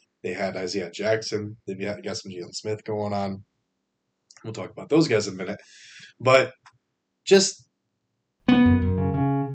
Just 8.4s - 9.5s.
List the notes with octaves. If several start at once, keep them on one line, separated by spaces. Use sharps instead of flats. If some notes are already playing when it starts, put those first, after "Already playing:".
C#3 B3
F#2
F#2
C#3
C#3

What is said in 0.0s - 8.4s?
They had Isaiah Jackson. They've got some Jalen Smith going on. We'll talk about those guys in a minute. But just